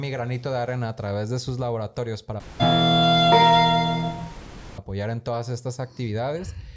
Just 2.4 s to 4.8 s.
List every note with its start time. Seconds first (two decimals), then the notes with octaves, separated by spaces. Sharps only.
2.60 B2 E3 F5
3.32 A#4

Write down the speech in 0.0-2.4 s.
mi granito de arena a través de sus laboratorios para